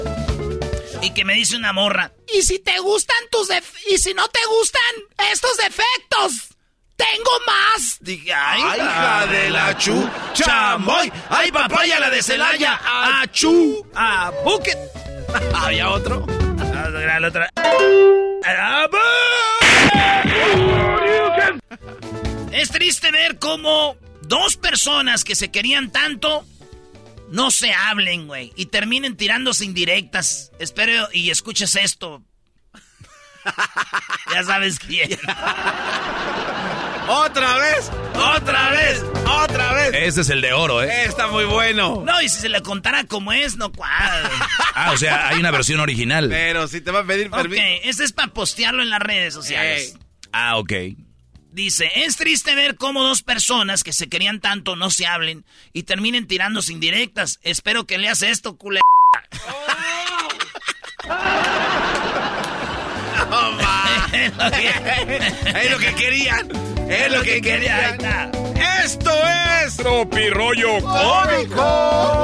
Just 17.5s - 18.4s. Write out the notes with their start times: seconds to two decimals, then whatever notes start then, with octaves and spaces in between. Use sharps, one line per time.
17.57 E4
17.64 D#4
17.72 C5
17.79 G4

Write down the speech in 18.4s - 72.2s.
¡Ah, Es triste ver cómo dos personas que se querían tanto no se hablen, güey, y terminen tirándose indirectas. Espero y escuches esto. ya sabes quién. ¡Otra vez! ¡Otra vez! ¡Otra vez! Ese es el de oro, ¿eh? Está muy bueno. No, y si se le contara como es, no cuadra. Ah, o sea, hay una versión original. Pero si te va a pedir ok, permiso. este es para postearlo en las redes sociales. Ah, ok. Dice, es triste ver cómo dos personas que se querían tanto no se hablen y terminen tirándose indirectas. Espero que leas esto, culé. No, ma. es lo que querían. Es lo que querían. Esto es Tropirollo